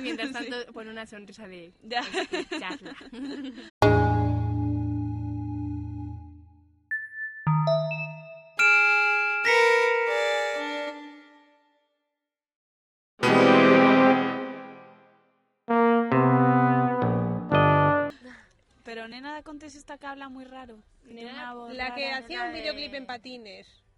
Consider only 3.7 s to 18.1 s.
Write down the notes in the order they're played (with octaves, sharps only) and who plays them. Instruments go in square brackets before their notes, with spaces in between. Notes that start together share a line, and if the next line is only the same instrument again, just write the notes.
[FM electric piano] E2 D4 G#5 [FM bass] A2 [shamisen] G#3
[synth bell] A6
D#3
E5
E7
[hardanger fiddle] G#4 [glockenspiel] F6 D7 E7
[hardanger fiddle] A#4 B4 [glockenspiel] A#6 B6 C#7
[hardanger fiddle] G#4 D5
D4
[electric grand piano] B2 B3 [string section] E3 G3 G#3 [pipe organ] C4 G4
[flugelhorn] A#3
[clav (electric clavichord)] C3 [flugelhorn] B3
[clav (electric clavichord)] A#1
[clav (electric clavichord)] G1 D#5 [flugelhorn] D4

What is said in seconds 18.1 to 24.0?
Pero Nena da Contes esta que habla muy raro. Nena- una voz La que hacía un de- videoclip en patines.